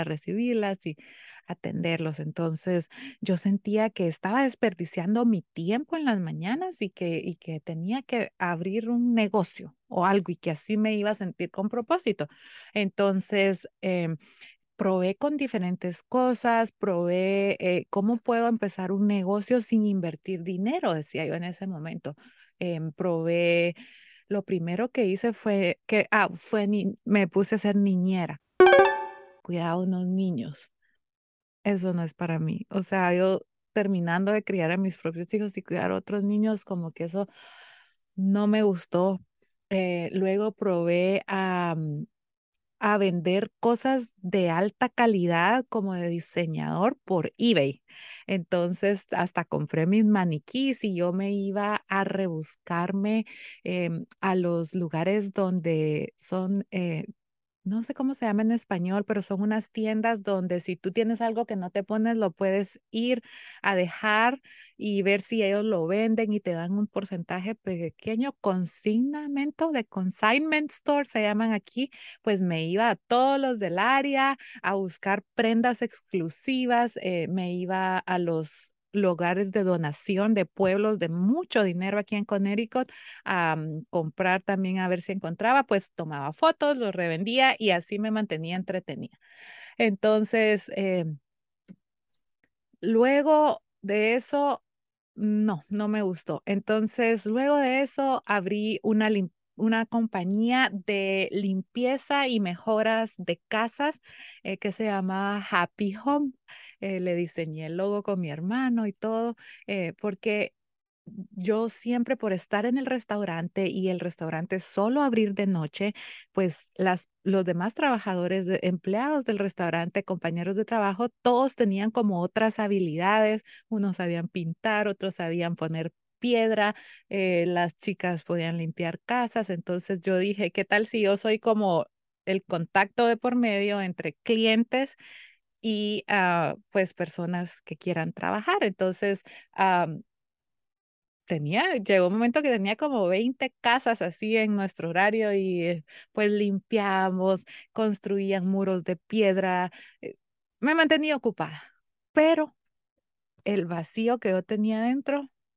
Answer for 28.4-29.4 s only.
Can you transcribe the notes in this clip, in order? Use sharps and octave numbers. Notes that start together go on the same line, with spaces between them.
F#4
G5
C#5
G4
A5